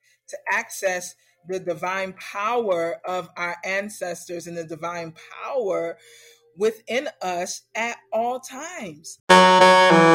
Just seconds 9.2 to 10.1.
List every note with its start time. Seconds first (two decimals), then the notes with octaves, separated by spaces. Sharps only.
9.30 F#3
9.61 F#3
9.91 E3